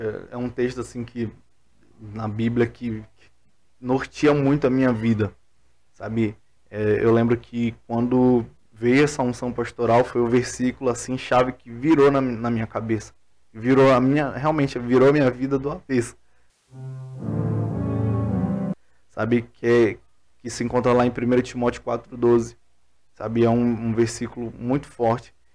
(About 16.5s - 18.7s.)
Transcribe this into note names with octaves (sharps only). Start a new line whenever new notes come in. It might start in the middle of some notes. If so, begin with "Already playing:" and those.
C3
D#2 A2 D3 E3 F3
E2 A2 C3 G3 A3 C#4
C3 E3 F#3 G3 B3 C4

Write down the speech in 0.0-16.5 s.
É, é um texto assim que na Bíblia que, que norteia muito a minha vida, sabe? É, eu lembro que quando veio essa unção pastoral foi o versículo assim chave que virou na, na minha cabeça, virou a minha realmente virou a minha vida do avesso,